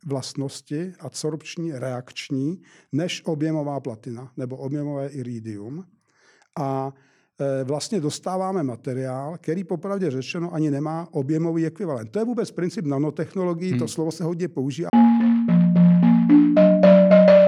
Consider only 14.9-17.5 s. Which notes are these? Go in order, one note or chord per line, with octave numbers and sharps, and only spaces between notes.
A#3
A#3
F3
F3
A#3
D4
F#3 D#5
F#3 D5
F#3 D#5
D5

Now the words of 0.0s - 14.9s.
vlastnosti, absorpční, reakční, než objemová platina nebo objemové iridium. A Eh, vlastně dostáváme materiál, který popravdě řečeno ani nemá objemový ekvivalent. To je vůbec princip nanotechnologií, hmm. to slovo se hodně používá,